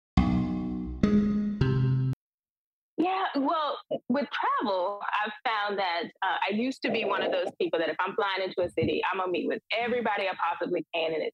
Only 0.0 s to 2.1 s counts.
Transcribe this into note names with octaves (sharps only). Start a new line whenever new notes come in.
B1
G#3
C3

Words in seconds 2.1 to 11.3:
Yeah, well, with travel, I've found that uh, I used to be one of those people that if I'm flying into a city, I'm gonna meet with everybody I possibly can, and